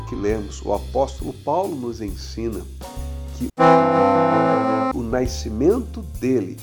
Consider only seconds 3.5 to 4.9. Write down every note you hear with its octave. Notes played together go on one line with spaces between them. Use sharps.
E3 C4
G2
G2
E3
A2
A2
A2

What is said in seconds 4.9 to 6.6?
o nascimento dele